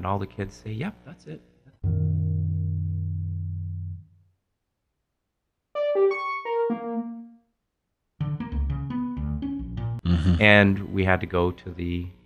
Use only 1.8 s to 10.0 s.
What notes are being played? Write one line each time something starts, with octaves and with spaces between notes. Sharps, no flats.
F#2 A#2 D#3
D5
G4
C#6
A#4
A#3
D3
A#3
C#2
C#3
B3
D2
C#4
A#1
A#2